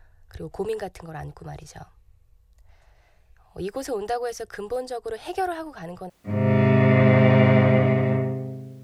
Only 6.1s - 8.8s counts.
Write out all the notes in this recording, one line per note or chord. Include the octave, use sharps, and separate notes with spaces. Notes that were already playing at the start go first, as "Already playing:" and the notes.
G#2 C3